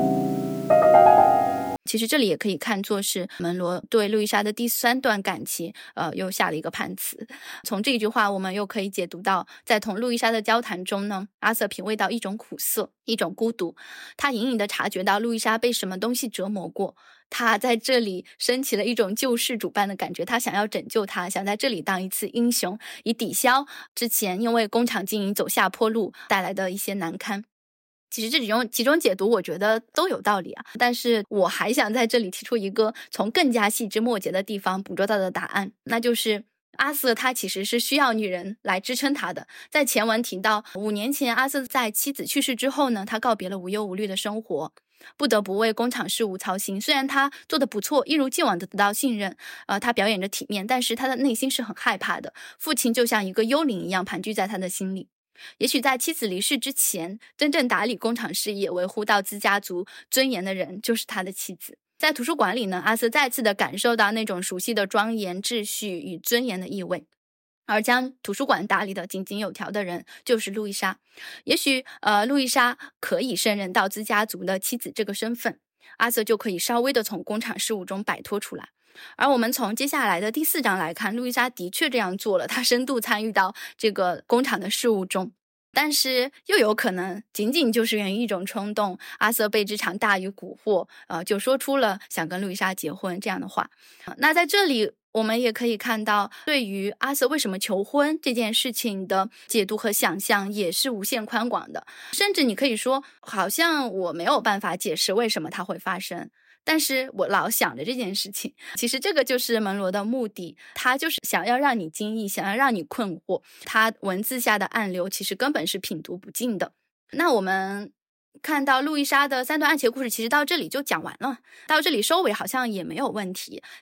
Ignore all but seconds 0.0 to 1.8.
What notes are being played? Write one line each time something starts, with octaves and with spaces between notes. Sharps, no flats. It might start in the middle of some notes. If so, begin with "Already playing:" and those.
Already playing: C#3 E3 G3 C4 D#4 E5 F#5
D#5 F5
D#5 F5
F5 G5
F#5 G#5
F5 G5